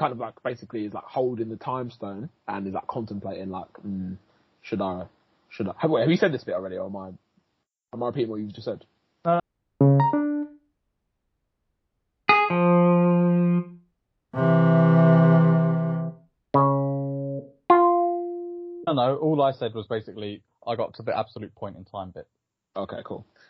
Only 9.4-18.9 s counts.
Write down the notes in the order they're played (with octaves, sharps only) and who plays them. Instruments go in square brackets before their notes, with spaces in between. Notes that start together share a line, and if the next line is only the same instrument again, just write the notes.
[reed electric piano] C#3
A#5
D4
[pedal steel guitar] G#4
F3
[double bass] C3 E3
[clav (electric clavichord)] C#3
F4